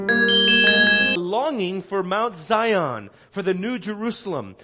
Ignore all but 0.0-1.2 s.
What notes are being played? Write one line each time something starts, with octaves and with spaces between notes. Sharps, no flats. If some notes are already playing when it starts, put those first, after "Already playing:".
Already playing: G3
A#3 G#6
G7
A#3 E7
G#3 G#6
A#3
G#6
C4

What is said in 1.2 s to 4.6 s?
longing for Mount Zion, for the new Jerusalem,